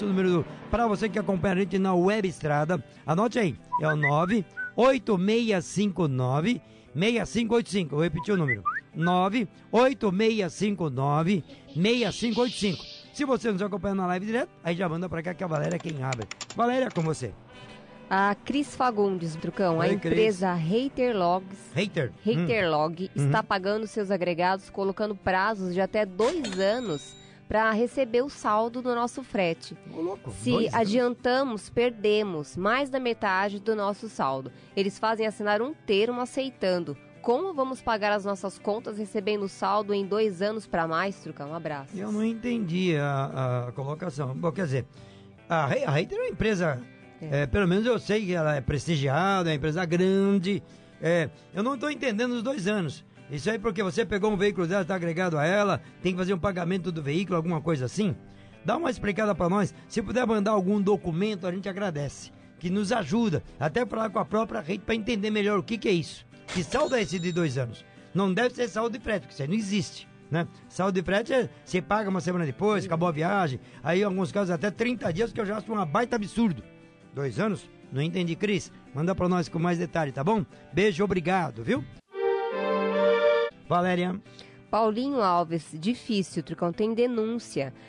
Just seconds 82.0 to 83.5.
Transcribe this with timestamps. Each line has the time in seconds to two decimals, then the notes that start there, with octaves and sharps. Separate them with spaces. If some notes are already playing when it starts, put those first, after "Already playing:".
82.14 G4 A#4
82.51 G3 D4 A4 C5
82.89 A#4 D5